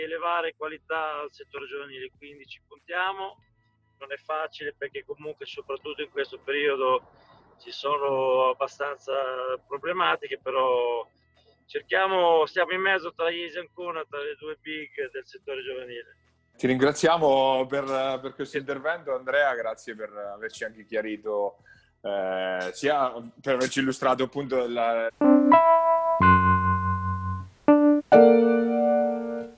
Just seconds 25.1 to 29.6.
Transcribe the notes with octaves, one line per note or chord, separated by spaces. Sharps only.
C4 D4
E5 B5
F#2 C6 F#6
D4
A#3 A4 D5 F#5